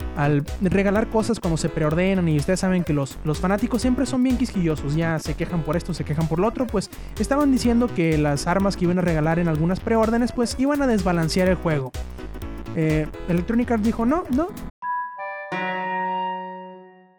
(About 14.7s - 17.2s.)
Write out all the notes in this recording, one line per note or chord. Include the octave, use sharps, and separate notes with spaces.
B5 G#6
D5 G5
F#3 A#5 A#6 B6